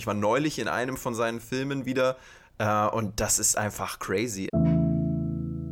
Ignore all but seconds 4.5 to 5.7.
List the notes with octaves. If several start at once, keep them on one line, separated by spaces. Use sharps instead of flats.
E2 C#3 E3 A3 E5